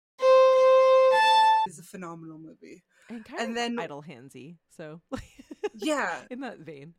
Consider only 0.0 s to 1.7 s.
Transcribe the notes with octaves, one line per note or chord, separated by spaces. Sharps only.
C5
C5
A5